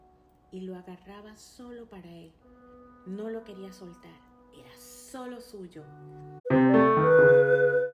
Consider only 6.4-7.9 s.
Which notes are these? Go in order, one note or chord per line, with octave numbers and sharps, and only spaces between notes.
B4
C3 C5
D5
A3
D#3
B4
C#3